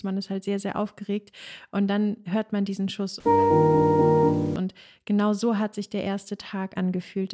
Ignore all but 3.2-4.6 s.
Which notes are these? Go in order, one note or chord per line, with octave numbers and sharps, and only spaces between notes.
G2 A#4
D#3 A#3 F4
G2
D#3 A#3 F4
G2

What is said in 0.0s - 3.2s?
Man ist halt sehr, sehr aufgeregt und dann hört man diesen Schuss.